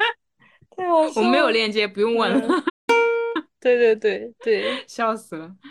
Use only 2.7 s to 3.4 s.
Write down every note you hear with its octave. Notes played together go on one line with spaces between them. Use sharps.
A#4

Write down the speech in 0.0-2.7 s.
对，我们没有链接，不用问了。